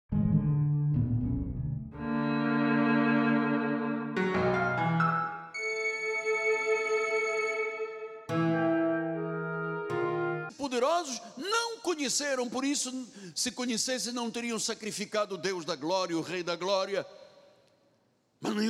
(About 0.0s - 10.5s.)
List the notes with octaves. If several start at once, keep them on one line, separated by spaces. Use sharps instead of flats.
E1 A1 D#3 G#3
D3
D1 A#2 B3
E1 B1 C#4
D2
D3 A#3
F#3
B1
F5
E3
E6
A4 E5 C#7
E3 A3 E4 E5
A#4 E5 G5
G#4 A#4
D#3 F4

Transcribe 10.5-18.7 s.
poderosos não conheceram, por isso, se conhecessem, não teriam sacrificado o Deus da glória, o Rei da glória. Mas nem